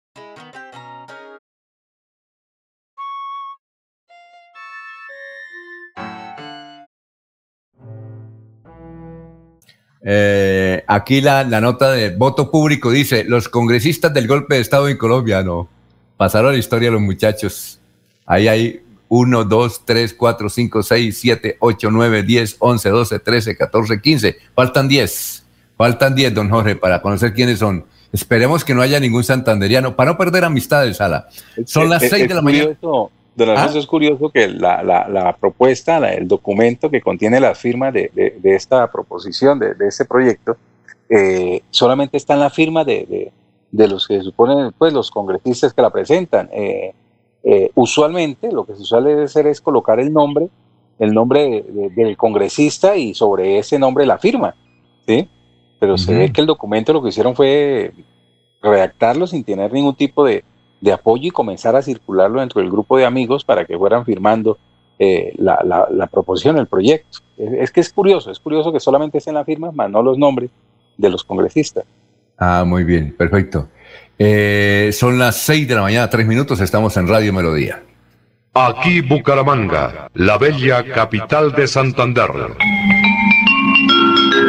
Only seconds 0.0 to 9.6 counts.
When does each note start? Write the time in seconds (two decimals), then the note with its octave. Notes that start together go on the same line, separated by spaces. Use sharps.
0.16 G#3 E4
0.36 D#3 A#3 B3
0.53 C4 G4 G5
0.72 B2 C#4 F4 A#5
1.08 C#4 D#4 G#4 A#4
2.98 C#6
4.09 F5
4.55 C#6 E6 A6
5.09 C#5 C6 A#6
5.52 F4
5.97 F#2 A2 A4 F#5 G5 E6
6.38 D3 F5 F#6
7.76 A2 C3
8.64 B1 E3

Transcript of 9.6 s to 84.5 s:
Eh, aquí la, la nota de voto público dice, los congresistas del golpe de Estado en Colombia, no, pasaron la historia los muchachos. Ahí hay 1, 2, 3, 4, 5, 6, 7, 8, 9, 10, 11, 12, 13, 14, 15. Faltan 10. Faltan 10, don Jorge, para conocer quiénes son. Esperemos que no haya ningún santanderiano, para no perder amistades, Sala. Son las Es- 6 es de la mañana. Don Alfonso, ¿Ah? es curioso que la, la- la propuesta, la- el documento que contiene las firmas de, de- de esta proposición, de, de este proyecto, eh, solamente está en la firma de, de- de los que suponen pues, los congresistas que la presentan. Eh, eh, usualmente lo que se suele hacer es colocar el nombre, el nombre de- de- del congresista y sobre ese nombre la firma. ¿sí? Pero se ve que el documento lo que hicieron fue redactarlo sin tener ningún tipo de, de apoyo y comenzar a circularlo dentro del grupo de amigos para que fueran firmando eh, la, proposición, el proyecto. Es, que es curioso, es curioso que solamente estén las firmas, más no los nombres de los congresistas. Ah, muy bien, perfecto. Eh, son las seis de la mañana, tres minutos, estamos en Radio Melodía. Aquí Bucaramanga, la bella capital de Santander.